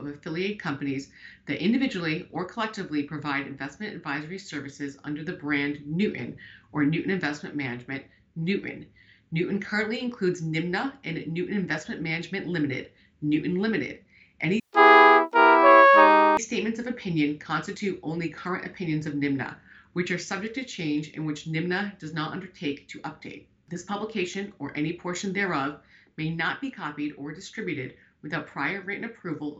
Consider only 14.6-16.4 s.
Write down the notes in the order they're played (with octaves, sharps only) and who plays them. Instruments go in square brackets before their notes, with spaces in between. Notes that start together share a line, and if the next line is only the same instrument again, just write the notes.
[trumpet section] B3 E4 G4 G#4
B3 E4 G4 A#4
C#5
G#3 D#4 G4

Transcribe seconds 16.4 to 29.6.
statements of opinion constitute only current opinions of NIMNA, which are subject to change and which NIMNA does not undertake to update. This publication or any portion thereof may not be copied or distributed without prior written approval